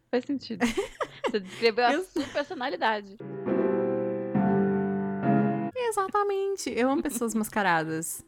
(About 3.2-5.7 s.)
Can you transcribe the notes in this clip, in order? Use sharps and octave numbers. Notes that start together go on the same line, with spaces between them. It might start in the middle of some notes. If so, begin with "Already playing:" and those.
Already playing: C#3 E3 G3
B2 G3 C4 E4
G2 D3 G3
C#3 E3 G#3